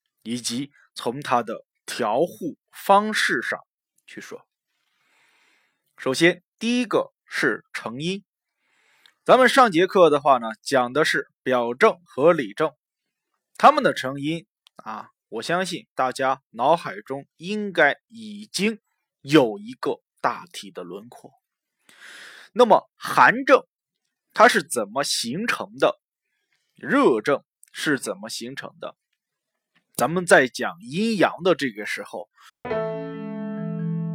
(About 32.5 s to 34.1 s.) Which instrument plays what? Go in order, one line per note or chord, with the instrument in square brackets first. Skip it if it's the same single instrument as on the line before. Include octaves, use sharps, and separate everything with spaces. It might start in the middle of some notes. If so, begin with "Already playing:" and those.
[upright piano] B3
[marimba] E3 [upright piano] A3
[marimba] C#4
G#3
G#3
E3
E3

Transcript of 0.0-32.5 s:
以及从它的调护方式上去说。首先，第一个是成因。咱们上节课的话呢，讲的是表证和里证。它们的成因啊，我相信大家脑海中应该已经有一个大体的轮廓。那么寒症它是怎么形成的？热症是怎么形成的？咱们在讲阴阳的这个时候